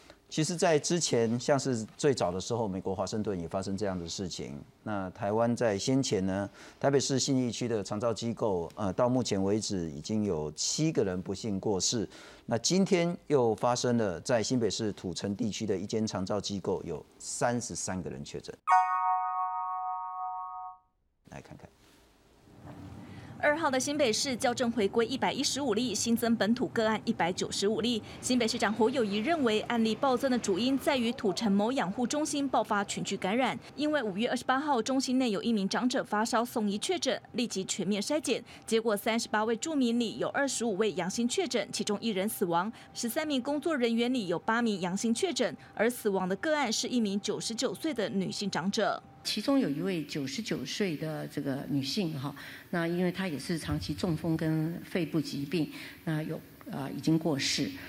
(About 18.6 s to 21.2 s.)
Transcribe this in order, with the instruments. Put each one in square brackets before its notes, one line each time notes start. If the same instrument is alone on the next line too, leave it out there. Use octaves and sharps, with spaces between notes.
[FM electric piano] F#5 A#5 C#6 D#6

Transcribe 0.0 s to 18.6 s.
其实，在之前，像是最早的时候，美国华盛顿也发生这样的事情。那台湾在先前呢，台北市信义区的长照机构，呃，到目前为止已经有七个人不幸过世。那今天又发生了在新北市土城地区的一间长照机构，有三十三个人确诊。